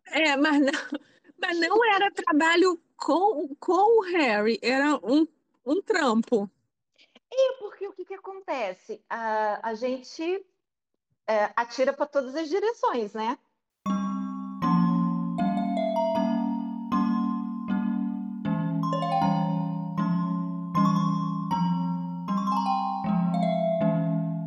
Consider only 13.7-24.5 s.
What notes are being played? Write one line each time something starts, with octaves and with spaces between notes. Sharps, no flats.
G3 C4 C#6
F3 A#3 C#4 C6
G3 A#3 C#4 F5
F5
E5
A#5
G3 A#3 C#4 A#5
G3 A#3 C#4 C6
G3 A#3 C#4
E3 G#3 C#4
C6
C#5
F5
G5
E3 G3 C#4 A#5
F3 G#3 C#4 C6
E3 G3 C#4 C6
C#6
C6
F3 C4 A#5
G3 C4 C6
C#6
C6
G#5
A#5
G5
F3 G#3 C4
F5
E5
E3 G#3 C#4